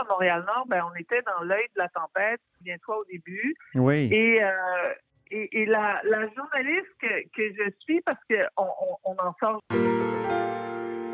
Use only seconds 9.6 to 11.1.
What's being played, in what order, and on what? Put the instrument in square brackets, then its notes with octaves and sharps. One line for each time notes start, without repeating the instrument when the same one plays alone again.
[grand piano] A#2 G3 A#3
[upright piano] A#4
A4
A4
G4
F4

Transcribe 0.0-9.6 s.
Montréal-Nord, ben, on était dans l'œil de la tempête, souviens-toi au début. Oui. Et, euh, et, et la, la journaliste que, que je suis, parce qu'on on, on n'en sort